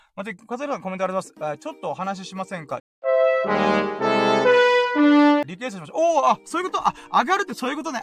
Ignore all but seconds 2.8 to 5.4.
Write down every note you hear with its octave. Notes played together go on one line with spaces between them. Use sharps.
C5 E5
D#2 G3 G#3
C3 G3 G#3 E4 G#4 A4
B4
D4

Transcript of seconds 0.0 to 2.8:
待って、カズルさんコメントありがとうございます。ちょっとお話ししませんか？